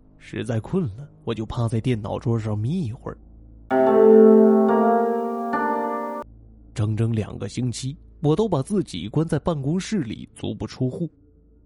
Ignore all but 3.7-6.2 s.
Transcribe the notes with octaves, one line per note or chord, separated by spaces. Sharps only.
C3
A3
A#3
D4